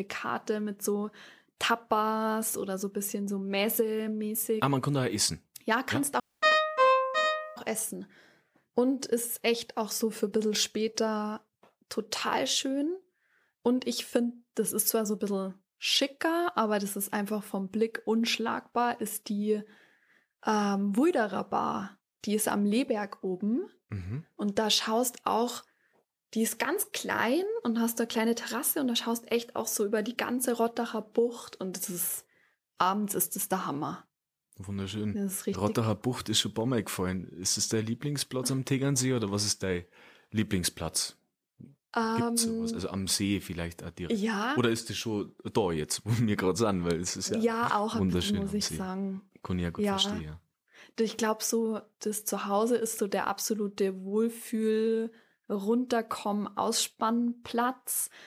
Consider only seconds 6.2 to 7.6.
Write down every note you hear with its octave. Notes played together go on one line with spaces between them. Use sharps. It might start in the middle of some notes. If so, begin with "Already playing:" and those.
D#5
C5
D#5